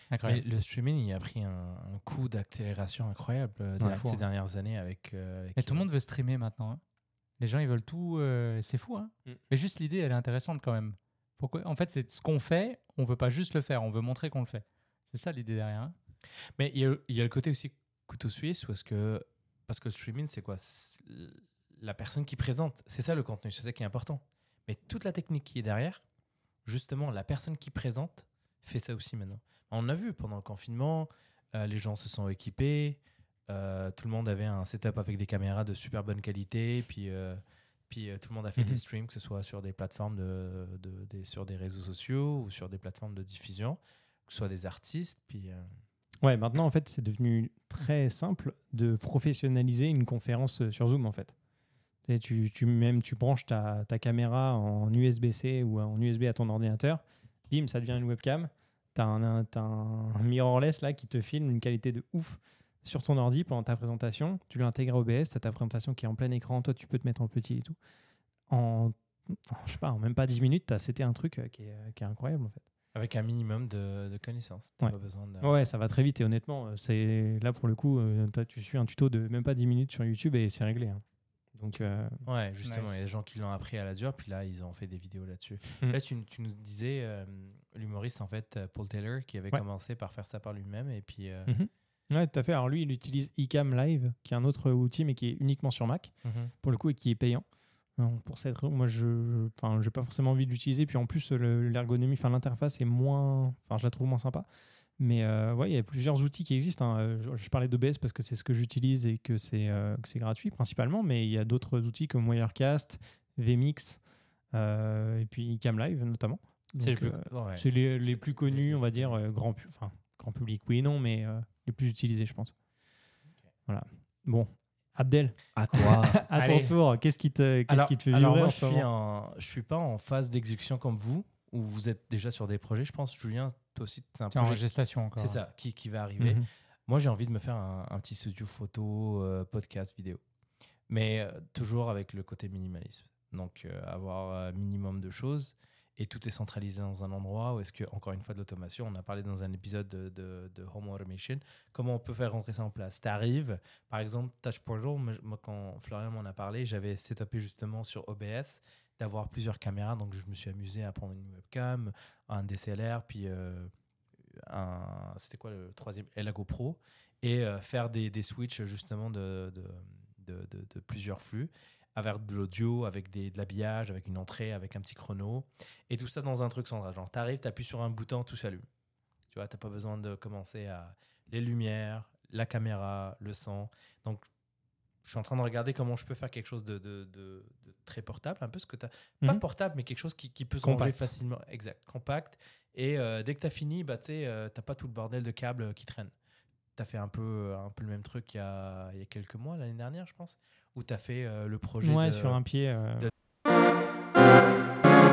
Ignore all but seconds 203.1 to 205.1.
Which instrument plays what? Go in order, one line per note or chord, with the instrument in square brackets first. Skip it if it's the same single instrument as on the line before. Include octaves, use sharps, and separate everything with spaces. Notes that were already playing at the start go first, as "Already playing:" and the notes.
[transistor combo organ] F3 A#3 D4
B2 G3 C4 F4
D3 F3 G#3 C#4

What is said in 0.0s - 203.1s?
Mais le streaming, il a pris un, un coup d'accélération incroyable euh, ces- hein. dernières années avec. euh, avec, tout le euh, monde veut streamer maintenant. hein. Les gens, ils veulent tout. euh, c'est fou, hein Mm. Mais juste l'idée, elle est intéressante quand même. Pourquoi En fait, c'est ce qu'on fait, on veut pas juste le faire, on veut montrer qu'on le fait. C'est ça l'idée derrière. hein. Mais il y, a, il y a le côté aussi couteau suisse parce que, parce que le streaming, c'est quoi? La personne qui présente, c'est ça le contenu, c'est ça qui est important. Mais toute la technique qui est derrière, justement, la personne qui présente fait ça aussi maintenant. On a vu pendant le confinement, euh, les gens se sont équipés, euh, tout le monde avait un setup avec des caméras de super bonne qualité, puis, euh, puis euh, tout le monde a fait Mhm. des streams, que ce soit sur des plateformes, de, de- des, sur des réseaux sociaux ou sur des plateformes de diffusion, que ce soit des artistes, puis... Ouais, maintenant, en fait, c'est devenu très simple de professionnaliser une conférence sur Zoom, en fait. Et tu, tu, même, tu branches ta, ta caméra en USB-C ou en USB à ton ordinateur, bim, ça devient une webcam. Tu as, un, t'as un mirrorless là, qui te filme une qualité de ouf sur ton ordi pendant ta présentation. Tu l'intègres à OBS, tu as ta présentation qui est en plein écran, toi, tu peux te mettre en petit et tout. En je sais pas, en même pas 10 minutes, as c'était un truc euh, qui est, qui est incroyable en fait. Avec un minimum de, de connaissances. T'as Ouais. pas besoin de... Ouais, ça va très vite et honnêtement, euh, c'est là pour le coup, euh, tu suis un tuto de même pas 10 minutes sur YouTube et c'est réglé. hein. Donc, euh, Ouais, justement, il y a des gens qui l'ont appris à la dure, puis là, ils ont fait des vidéos là-dessus. Mm. Là, tu, tu nous disais, euh, l'humoriste, en fait, euh, Paul Taylor, qui avait Ouais. commencé par faire ça par lui-même, et puis... euh, mhm. Ouais, tout à fait. Alors lui, il utilise iCam Live, qui est un autre outil, mais qui est uniquement sur Mac. mhm. pour le coup et qui est payant. Non, pour cette raison, moi, je, je- enfin, j'ai pas forcément envie de l'utiliser. Puis en plus, le- l'ergonomie, enfin, l'interface est moins, enfin, je la trouve moins sympa. Mais euh, ouais, il y a plusieurs outils qui existent. hein. Euh, Je, je parlais d'OBS parce que c'est ce que j'utilise et que c'est euh, gratuit principalement. Mais il y a d'autres outils comme Wirecast, VMix euh, et puis Camlive notamment. C'est plus- ouais, les, plus connus, on va dire, euh, grand, pu- enfin, grand public, oui et non, mais les plus utilisés, je pense. Voilà. Bon, Abdel, À toi. à Allez. ton tour, qu'est-ce qui te, qu'est-ce alors, qui te fait alors vibrer moi, en je ce suis, en, je suis pas en phase d'exécution comme vous, où vous êtes déjà sur des projets. Je pense, Julien, toi aussi, c'est un C'est en projet. gestation encore. C'est ça, qui, qui va arriver. Mhm. Moi, j'ai envie de me faire un, un petit studio photo, euh, podcast, vidéo. Mais euh, toujours avec le côté minimalisme. Donc, euh, avoir un minimum de choses et tout est centralisé dans un endroit où est-ce que, encore une fois, de l'automation, on a parlé dans un épisode de, Home Automation, comment on peut faire rentrer ça en place? Tu arrives, par exemple, Touch Portal, moi, quand Florian m'en a parlé, j'avais setupé justement sur OBS d'avoir plusieurs caméras. Donc, je me suis amusé à prendre une webcam, un DCLR, puis euh, un. C'était quoi le troisième? Et la GoPro. Et euh, faire des, switches justement de plusieurs flux avec de l'audio, avec des, de l'habillage, avec une entrée, avec un petit chrono. Et tout ça dans un truc central. Genre, t'arrives, t'appuies sur un bouton, tout s'allume. Tu vois, t'as pas besoin de commencer à les lumières, la caméra, le son. Donc, je suis en train de regarder comment je peux faire quelque chose de, de, de- de très portable, un peu ce que tu Pas Mhm. portable, mais quelque chose qui, qui peut se facilement. Exact, compact. Et euh, dès que tu as fini, bah, tu sais, euh, pas tout le bordel de câbles qui traînent. Tu as fait un peu, un peu le même truc il y a, il y a quelques mois, l'année dernière, je pense, où tu as fait euh, le projet Ouais, de, sur un pied. euh, de ouais.